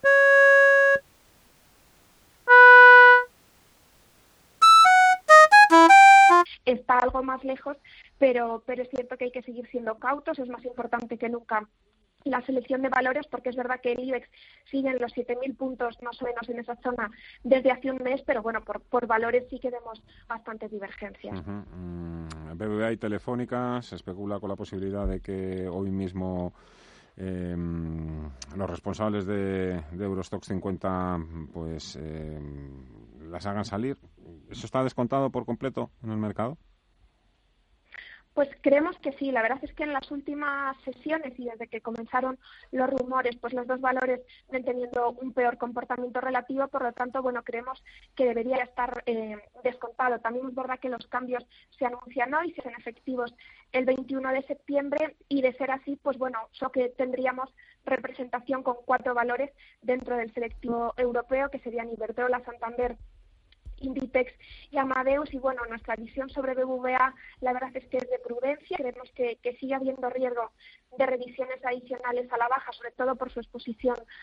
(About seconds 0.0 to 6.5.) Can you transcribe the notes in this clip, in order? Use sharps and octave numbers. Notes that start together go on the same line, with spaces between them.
C#5
B4
E6
F#5
D#5
G#5
E4
G5
F4